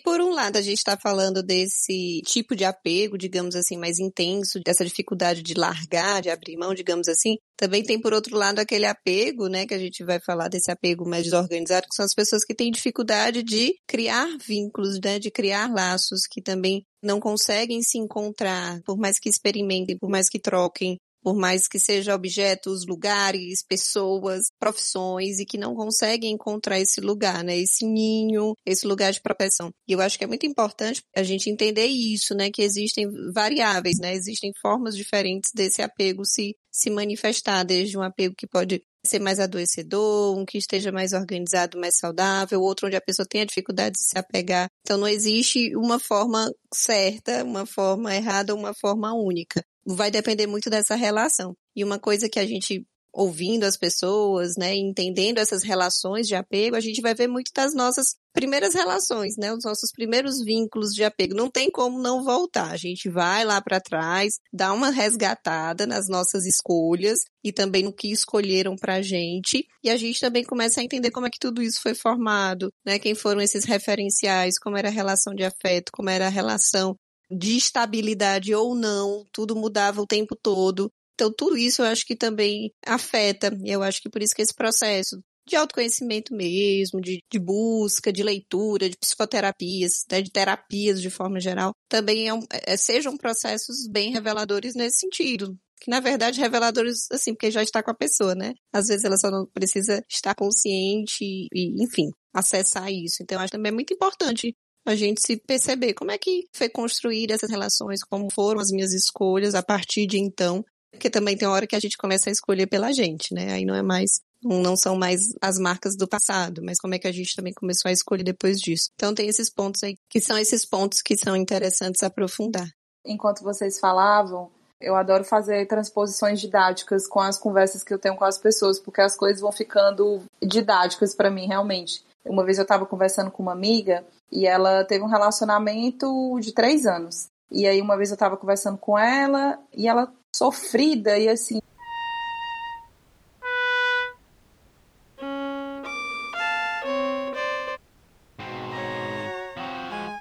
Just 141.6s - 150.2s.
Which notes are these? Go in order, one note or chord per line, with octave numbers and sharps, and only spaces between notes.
A#5
B4
C#4
D6
F5 A5
C4 C#5
C5 D5
G#2 B2 C4
C#5 A#5
F#4
F3 C4 F#4
G#3 G#5